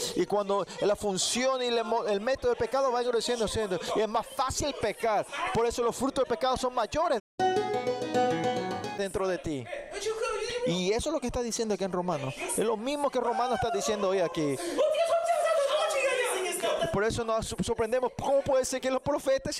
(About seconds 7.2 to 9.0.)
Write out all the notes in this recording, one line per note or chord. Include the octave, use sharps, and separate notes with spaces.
F#4
G#4
B3
B4
D#4
B3
E3
B3
F#3
G2
G#4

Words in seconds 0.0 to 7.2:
Y cuando la función y el, método del pecado va endureciendo, y es más fácil pecar. Por eso los frutos del pecado son mayores